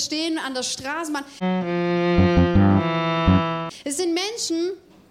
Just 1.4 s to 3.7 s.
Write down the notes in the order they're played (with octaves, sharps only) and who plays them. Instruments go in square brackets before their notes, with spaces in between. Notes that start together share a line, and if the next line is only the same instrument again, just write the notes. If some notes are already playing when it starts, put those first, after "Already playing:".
Already playing: [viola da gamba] F#3
F3
[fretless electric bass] F#2
F2
G2
[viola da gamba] E3
[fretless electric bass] F#2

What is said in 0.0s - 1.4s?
stehen an der Straßenbahn.